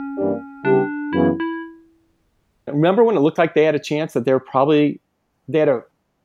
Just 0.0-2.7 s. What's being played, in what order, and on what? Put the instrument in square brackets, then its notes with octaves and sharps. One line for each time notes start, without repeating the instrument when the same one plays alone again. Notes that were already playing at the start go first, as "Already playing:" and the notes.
Already playing: [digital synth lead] C#4
[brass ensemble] G2 E3 A#3 D4 G4
[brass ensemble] C#3 G3 B3 E4 G4 [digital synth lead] D4
[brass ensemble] F#2 C#3 E3 B3 [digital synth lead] E4
[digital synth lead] E4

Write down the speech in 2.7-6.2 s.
Remember when it looked like they had a chance that they were probably they had a